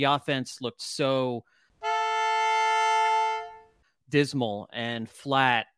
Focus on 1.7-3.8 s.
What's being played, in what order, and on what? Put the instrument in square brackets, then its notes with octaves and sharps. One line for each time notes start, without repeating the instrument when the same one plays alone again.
[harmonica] A4 F5 A5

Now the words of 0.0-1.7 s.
offense looked so